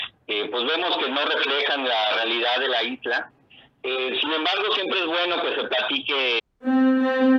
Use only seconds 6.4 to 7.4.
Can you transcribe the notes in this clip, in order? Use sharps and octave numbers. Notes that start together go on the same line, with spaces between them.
C4
C4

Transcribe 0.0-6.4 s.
eh, pues vemos que no reflejan la realidad de la isla. Eh, sin embargo, siempre es bueno que se platique